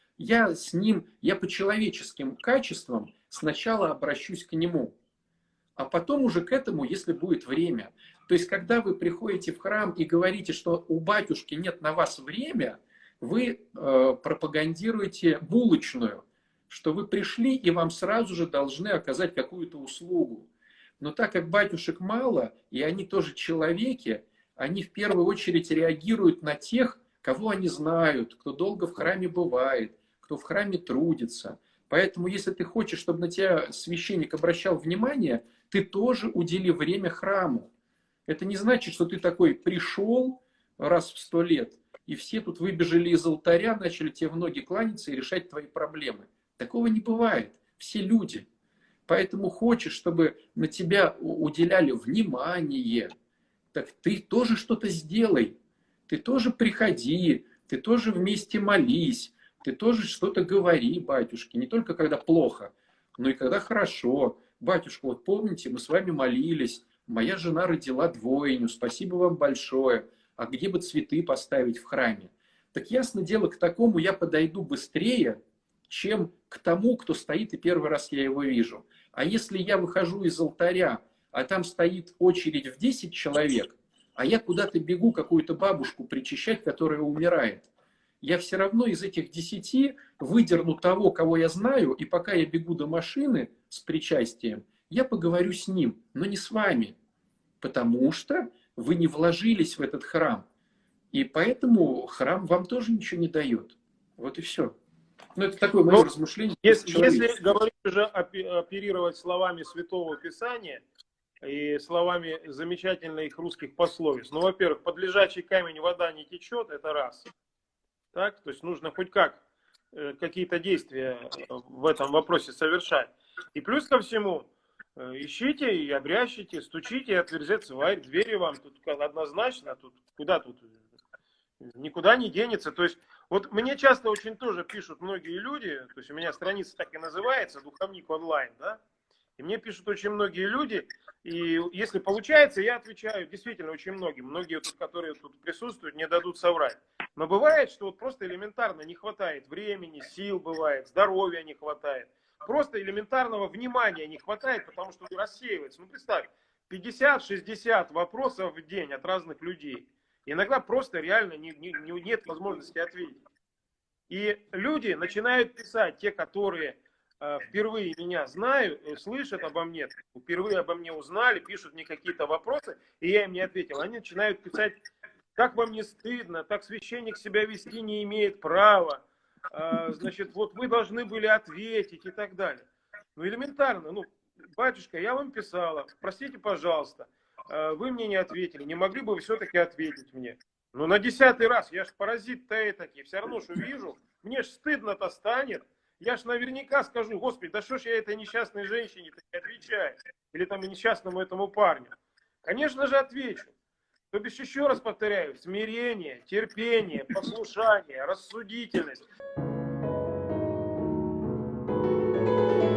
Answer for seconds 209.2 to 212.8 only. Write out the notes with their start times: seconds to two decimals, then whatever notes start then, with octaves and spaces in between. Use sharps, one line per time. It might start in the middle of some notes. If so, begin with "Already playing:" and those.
Already playing: C#5
209.36 C#2 C#3 E3 A3
209.82 F#2 C#3 G#3 B4 D#5
210.06 E4
210.29 A2 E3 G#3 D#4 F#4
210.75 D#2 D#3 F#3 A3
211.22 C#2 B2 A3
211.68 G#2 D#3 F#3 A3 G#4 B4
211.83 F#4 A4
211.99 F#4 A4
212.14 A2 F#3 A3 A4 C#5
212.26 G#4 B4
212.38 G#4 B4
212.49 F#4 A4
212.60 A2 G#3 E4